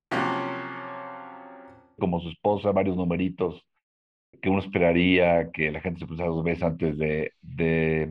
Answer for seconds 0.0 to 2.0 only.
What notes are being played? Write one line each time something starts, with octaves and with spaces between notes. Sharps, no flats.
C3 F3 F#3 A#3 C#4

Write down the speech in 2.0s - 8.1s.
como su esposa, varios numeritos que uno esperaría que la gente se pensara dos veces antes de, de